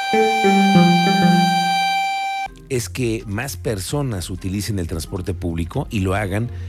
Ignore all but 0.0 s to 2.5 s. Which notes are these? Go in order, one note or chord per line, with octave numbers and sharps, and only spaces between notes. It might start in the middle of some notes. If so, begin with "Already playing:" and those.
Already playing: G5
A3
G3
F3
G3
F3